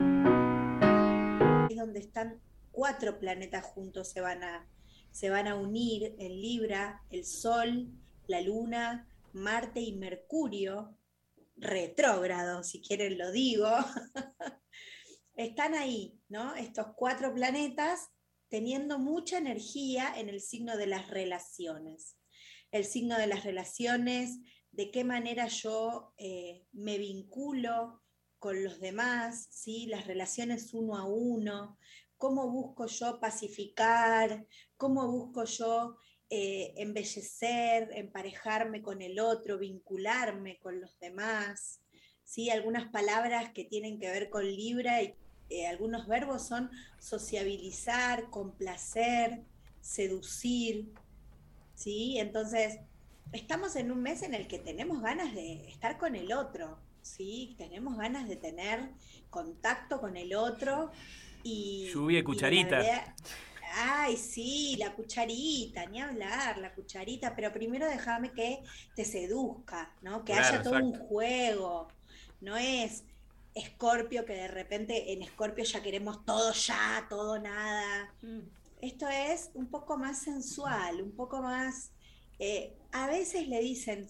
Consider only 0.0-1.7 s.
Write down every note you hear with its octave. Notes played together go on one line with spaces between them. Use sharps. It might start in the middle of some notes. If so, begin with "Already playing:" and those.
Already playing: C#3 F#3 C#4
B2 B3 D#4
G#3 D#4 F#4
D#3 B3 D#4 G#4